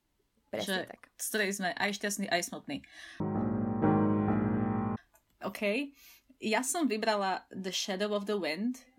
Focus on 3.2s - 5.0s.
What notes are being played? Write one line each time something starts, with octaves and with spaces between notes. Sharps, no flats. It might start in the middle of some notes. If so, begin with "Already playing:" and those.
Already playing: G#2 D#3 F#3
A#1
G#2 D#3 F#3
A#1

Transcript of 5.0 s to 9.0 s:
OK. Ja som vybrala The Shadow of the Wind